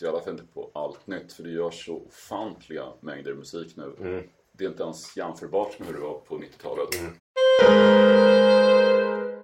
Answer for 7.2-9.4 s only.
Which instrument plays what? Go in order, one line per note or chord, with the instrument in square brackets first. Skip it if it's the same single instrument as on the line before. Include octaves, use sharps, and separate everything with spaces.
[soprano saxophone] C5
[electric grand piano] G#3 A#4 B4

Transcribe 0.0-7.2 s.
I alla fall inte på allt nytt. För det görs så ofantliga mängder musik nu. Mm. Det är inte ens jämförbart med hur det var på 90-talet.